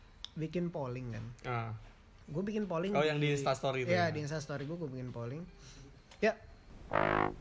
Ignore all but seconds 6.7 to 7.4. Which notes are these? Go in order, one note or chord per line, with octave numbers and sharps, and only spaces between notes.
G#1